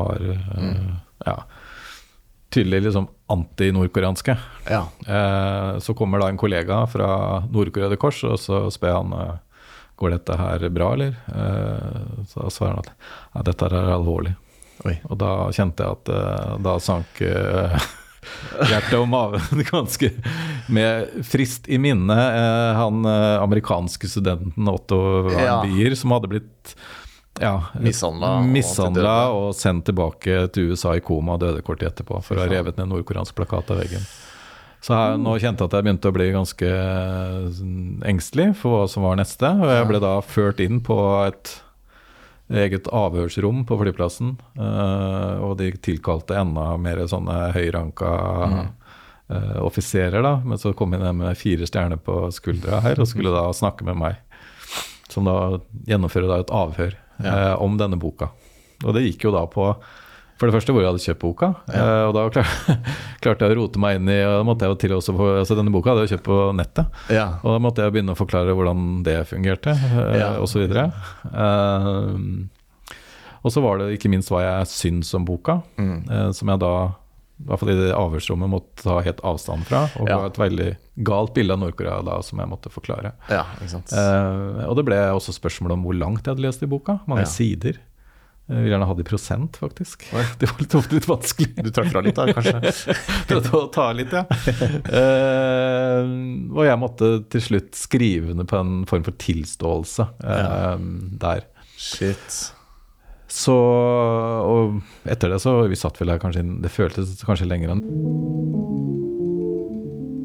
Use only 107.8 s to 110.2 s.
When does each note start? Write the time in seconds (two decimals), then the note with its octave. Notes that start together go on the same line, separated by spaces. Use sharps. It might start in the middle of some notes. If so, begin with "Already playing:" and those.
Already playing: A3
107.89 D#3
108.05 B3
108.21 D#3
108.37 B3
108.54 G#3
108.70 C#3
108.86 F4
109.03 D4
109.19 F3
109.36 A4
109.51 E4
109.69 A3
109.84 D3
110.00 C4